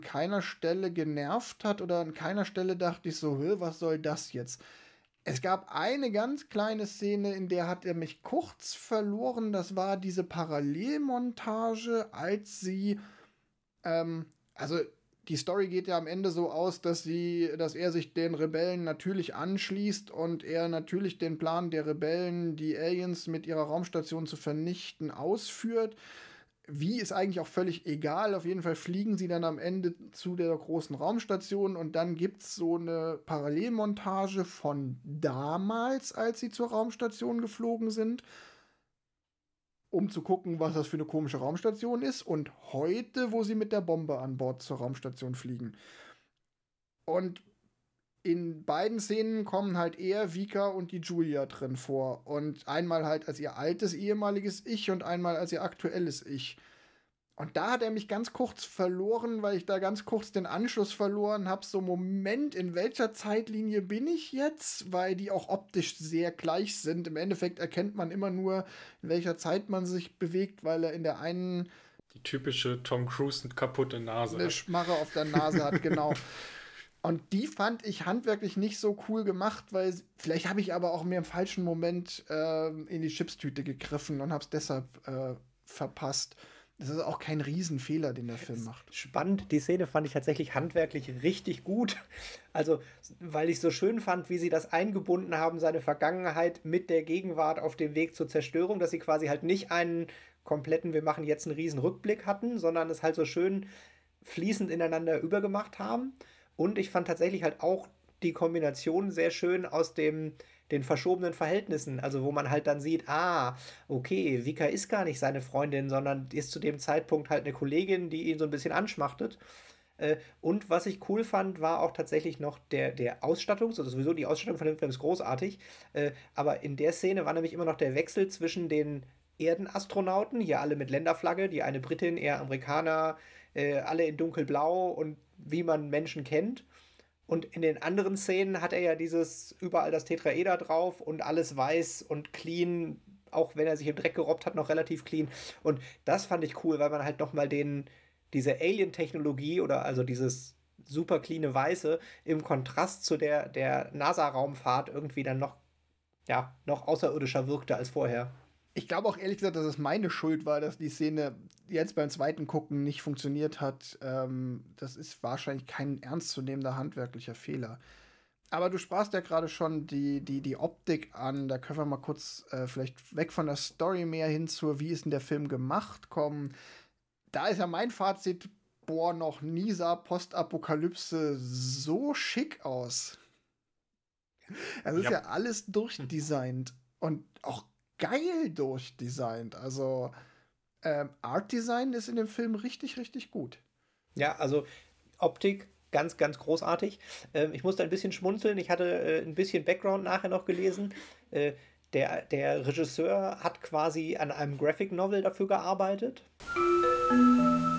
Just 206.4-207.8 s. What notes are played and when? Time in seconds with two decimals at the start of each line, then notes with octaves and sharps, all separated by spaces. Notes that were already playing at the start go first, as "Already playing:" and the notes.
206.47 F6
206.56 F4 E6
206.83 B4
207.10 B3
207.38 E3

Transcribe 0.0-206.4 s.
keiner Stelle genervt hat oder an keiner Stelle dachte ich so, was soll das jetzt? Es gab eine ganz kleine Szene, in der hat er mich kurz verloren. Das war diese Parallelmontage, als sie, ähm, also die Story geht ja am Ende so aus, dass sie, dass er sich den Rebellen natürlich anschließt und er natürlich den Plan der Rebellen, die Aliens mit ihrer Raumstation zu vernichten, ausführt. Wie ist eigentlich auch völlig egal. Auf jeden Fall fliegen sie dann am Ende zu der großen Raumstation und dann gibt es so eine Parallelmontage von damals, als sie zur Raumstation geflogen sind um zu gucken, was das für eine komische Raumstation ist. Und heute, wo sie mit der Bombe an Bord zur Raumstation fliegen. Und in beiden Szenen kommen halt er, Vika und die Julia drin vor. Und einmal halt als ihr altes ehemaliges Ich und einmal als ihr aktuelles Ich. Und da hat er mich ganz kurz verloren, weil ich da ganz kurz den Anschluss verloren habe. So, Moment, in welcher Zeitlinie bin ich jetzt? Weil die auch optisch sehr gleich sind. Im Endeffekt erkennt man immer nur, in welcher Zeit man sich bewegt, weil er in der einen. Die typische Tom Cruise kaputte Nase. Eine Schmarre auf der Nase hat, genau. Und die fand ich handwerklich nicht so cool gemacht, weil vielleicht habe ich aber auch mir im falschen Moment äh, in die Chipstüte gegriffen und habe es deshalb äh, verpasst. Das ist auch kein Riesenfehler, den der Film macht. Spannend, die Szene fand ich tatsächlich handwerklich richtig gut. Also, weil ich so schön fand, wie sie das eingebunden haben, seine Vergangenheit mit der Gegenwart auf dem Weg zur Zerstörung, dass sie quasi halt nicht einen kompletten, wir machen jetzt einen riesen Rückblick hatten, sondern es halt so schön fließend ineinander übergemacht haben. Und ich fand tatsächlich halt auch die Kombination sehr schön aus dem den verschobenen Verhältnissen. Also wo man halt dann sieht, ah, okay, Vika ist gar nicht seine Freundin, sondern ist zu dem Zeitpunkt halt eine Kollegin, die ihn so ein bisschen anschmachtet. Äh, und was ich cool fand, war auch tatsächlich noch der, der Ausstattung, also sowieso die Ausstattung von dem Film ist großartig, äh, aber in der Szene war nämlich immer noch der Wechsel zwischen den Erdenastronauten, hier alle mit Länderflagge, die eine Britin, er Amerikaner, äh, alle in dunkelblau und wie man Menschen kennt. Und in den anderen Szenen hat er ja dieses überall das Tetraeder drauf und alles weiß und clean, auch wenn er sich im Dreck gerobbt hat, noch relativ clean. Und das fand ich cool, weil man halt nochmal den, diese Alien-Technologie oder also dieses super cleane Weiße im Kontrast zu der, der NASA-Raumfahrt irgendwie dann noch, ja, noch außerirdischer wirkte als vorher. Ich glaube auch ehrlich gesagt, dass es meine Schuld war, dass die Szene jetzt beim zweiten Gucken nicht funktioniert hat. Ähm, das ist wahrscheinlich kein ernstzunehmender handwerklicher Fehler. Aber du sprachst ja gerade schon die, die, die Optik an. Da können wir mal kurz äh, vielleicht weg von der Story mehr hin zur, wie ist denn der Film gemacht, kommen. Da ist ja mein Fazit, boah, noch nie sah Postapokalypse so schick aus. Es ist ja. ja alles durchdesignt und auch geil durchdesignt. Also ähm, Art Design ist in dem Film richtig, richtig gut. Ja, also Optik ganz, ganz großartig. Ähm, ich musste ein bisschen schmunzeln. Ich hatte äh, ein bisschen Background nachher noch gelesen. Äh, der, der Regisseur hat quasi an einem Graphic Novel dafür gearbeitet